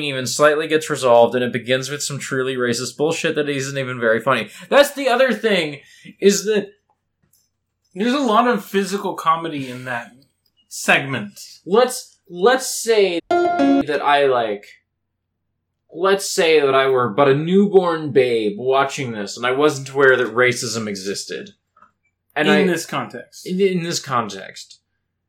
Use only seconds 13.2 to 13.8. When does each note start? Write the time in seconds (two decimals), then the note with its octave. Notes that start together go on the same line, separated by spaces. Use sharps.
13.31 F4
13.45 F4
13.59 C#4